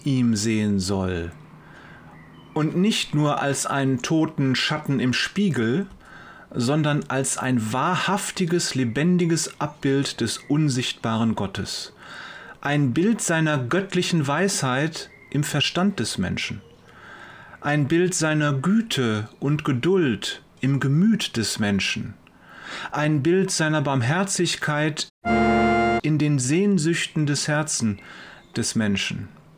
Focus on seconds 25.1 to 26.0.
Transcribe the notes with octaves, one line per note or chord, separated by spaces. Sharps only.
D2 A#2 F5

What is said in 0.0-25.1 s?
ihm sehen soll und nicht nur als einen toten Schatten im Spiegel, sondern als ein wahrhaftiges, lebendiges Abbild des unsichtbaren Gottes. Ein Bild seiner göttlichen Weisheit im Verstand des Menschen. Ein Bild seiner Güte und Geduld im Gemüt des Menschen. Ein Bild seiner Barmherzigkeit